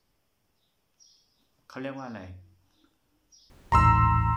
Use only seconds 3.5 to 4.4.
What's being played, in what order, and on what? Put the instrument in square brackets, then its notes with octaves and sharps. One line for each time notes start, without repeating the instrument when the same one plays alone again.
[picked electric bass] D#1 A1 G#2 [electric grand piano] A#5 C6 E6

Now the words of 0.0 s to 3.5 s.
เขาเรียกว่าอะไร